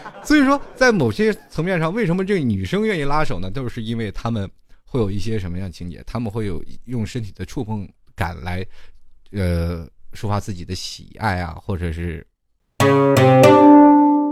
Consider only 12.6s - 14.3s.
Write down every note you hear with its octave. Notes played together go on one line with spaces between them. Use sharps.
C#3
C3
D4